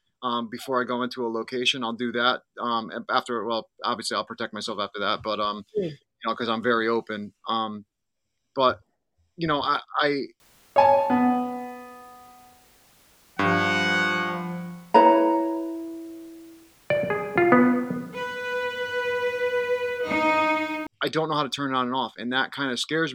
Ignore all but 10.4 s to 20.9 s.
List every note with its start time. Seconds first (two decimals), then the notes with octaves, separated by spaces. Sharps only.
10.76 C#5 G#5 A5
11.10 B3
13.39 G2 F3 F#5
14.94 E4 B4 C#5 A#5
16.90 D5
17.10 G#4
17.38 F4
17.52 B3
18.14 B4
20.06 D#4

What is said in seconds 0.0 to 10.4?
um, before I go into a location. I'll do that um, after. Well, obviously, I'll protect myself after that, but um, Mm. you know, because I'm very open. Um, but you know, I, I